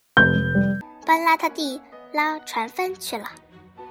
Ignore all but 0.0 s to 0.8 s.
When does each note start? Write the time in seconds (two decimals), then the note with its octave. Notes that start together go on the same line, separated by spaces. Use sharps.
0.17 F1 G6
0.36 F1
0.55 G3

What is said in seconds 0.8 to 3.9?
帮邋遢地拉船帆去了。